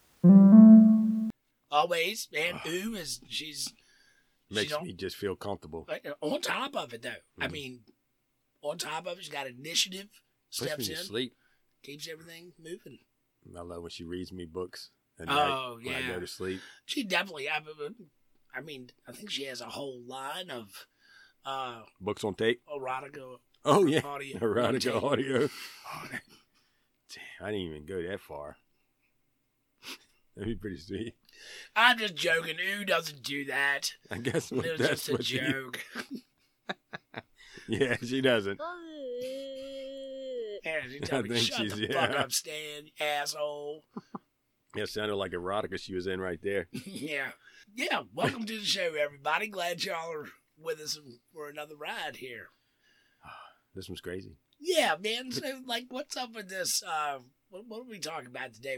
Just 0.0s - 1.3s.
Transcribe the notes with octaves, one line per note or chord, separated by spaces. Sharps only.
F3
G3
A3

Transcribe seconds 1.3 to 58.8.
always. And Ooh is she's makes me just feel comfortable. Uh, on top of it, though, mm-hmm. I mean, on top of it, she's got initiative. Steps in, sleep. keeps everything moving. I love when she reads me books. And oh I, yeah, when I go to sleep. She definitely. I, uh, I mean, I think she has a whole line of uh Books on tape. erotica Oh, yeah. Audio. Erotica audio. Damn, I didn't even go that far. That'd be pretty sweet. I'm just joking. Who doesn't do that. I guess what, It was that's just a what you- joke. Yeah, she doesn't. Yeah, she told me, shut the yeah. fuck up, Stan, asshole. Yeah, it sounded like erotica she was in right there. yeah. Yeah. Welcome to the show, everybody. Glad y'all are with us for another ride here. This one's crazy. Yeah, man. So, like, what's up with this? Uh, what, what are we talking about today?